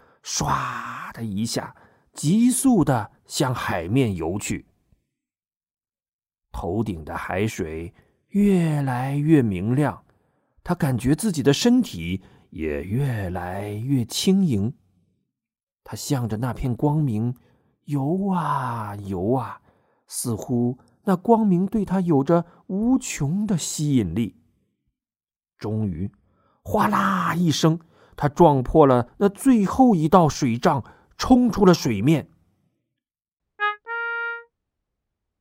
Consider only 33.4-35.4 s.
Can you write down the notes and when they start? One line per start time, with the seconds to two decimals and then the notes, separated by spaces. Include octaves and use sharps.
33.61 G#4
33.88 A#4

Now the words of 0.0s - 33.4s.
唰的一下，急速的向海面游去。头顶的海水。越来越明亮，她感觉自己的身体也越来越轻盈。她向着那片光明游啊游啊，似乎那光明对他有着无穷的吸引力。终于，哗啦一声，他撞破了那最后一道水障，冲出了水面。